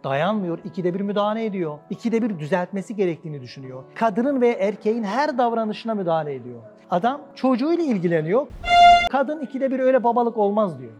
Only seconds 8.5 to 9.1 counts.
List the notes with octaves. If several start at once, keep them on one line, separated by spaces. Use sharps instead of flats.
F5